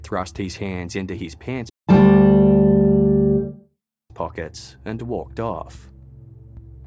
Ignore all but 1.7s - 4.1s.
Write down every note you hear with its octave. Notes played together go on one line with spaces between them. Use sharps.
D2 G3 D5 A5